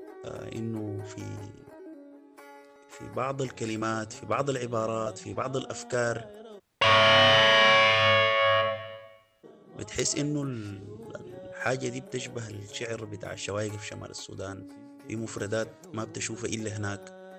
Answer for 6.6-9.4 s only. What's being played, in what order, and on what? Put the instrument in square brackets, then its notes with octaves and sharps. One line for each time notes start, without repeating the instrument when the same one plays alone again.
[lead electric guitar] C#5 E5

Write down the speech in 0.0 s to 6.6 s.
آه إنه في في بعض الكلمات في بعض العبارات في بعض الأفكار